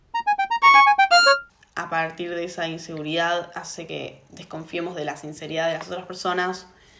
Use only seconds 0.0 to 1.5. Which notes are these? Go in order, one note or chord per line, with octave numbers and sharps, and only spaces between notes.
A#5
G#5
G5
A#5
A#5 C#6
G#5
G#5
G5
F5 F6
C#5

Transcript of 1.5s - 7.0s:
a partir de esa inseguridad hace que desconfiemos de la sinceridad de las otras personas.